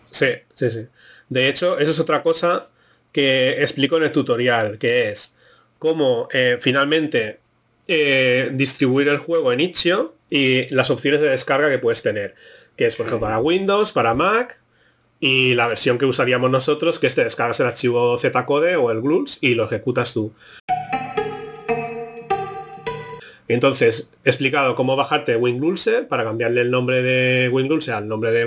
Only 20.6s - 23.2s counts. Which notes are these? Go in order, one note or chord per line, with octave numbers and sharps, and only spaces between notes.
F#5
C4
G#4
A#3
G4
B4